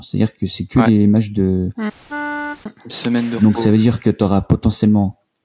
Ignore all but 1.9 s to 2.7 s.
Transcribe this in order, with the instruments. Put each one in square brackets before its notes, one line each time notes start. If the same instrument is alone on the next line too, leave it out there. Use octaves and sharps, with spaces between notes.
[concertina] D4